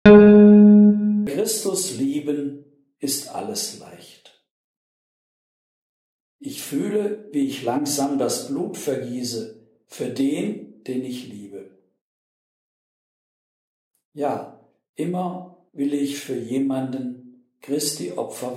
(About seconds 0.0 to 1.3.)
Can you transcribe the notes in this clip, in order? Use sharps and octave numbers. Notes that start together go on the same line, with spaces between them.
G#3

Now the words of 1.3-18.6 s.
Christus lieben, ist alles leicht. Ich fühle, wie ich langsam das Blut vergieße für den, den ich liebe. Ja, immer will ich für jemanden Christi Opfer